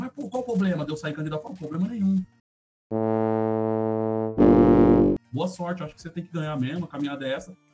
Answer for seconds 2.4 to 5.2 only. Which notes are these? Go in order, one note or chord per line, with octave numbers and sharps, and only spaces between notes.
A2
G1 A#2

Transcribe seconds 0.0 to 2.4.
Mas, pô, qual o problema de eu sair candidato? Fala, problema nenhum.